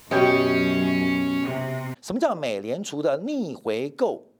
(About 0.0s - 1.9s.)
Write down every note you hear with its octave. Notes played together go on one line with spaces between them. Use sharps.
F#2 B2 C#4 G4 C#5 G5
C3